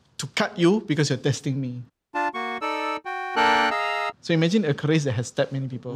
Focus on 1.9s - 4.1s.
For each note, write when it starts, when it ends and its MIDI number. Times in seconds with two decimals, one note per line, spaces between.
2.15 2.28 62
2.15 2.28 65
2.15 2.28 81
2.34 2.57 58
2.34 2.57 66
2.34 2.57 85
2.62 2.97 63
2.62 2.97 69
2.62 2.97 74
2.62 2.97 88
3.05 3.35 66
3.05 3.35 79
3.36 3.70 58
3.36 3.70 62
3.36 3.70 69
3.36 3.70 70
3.36 3.70 79
3.36 3.70 90
3.71 4.09 68
3.71 4.09 75
3.71 4.09 77
3.71 4.09 82
3.71 4.09 88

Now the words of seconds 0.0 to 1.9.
to cut you because you're testing me.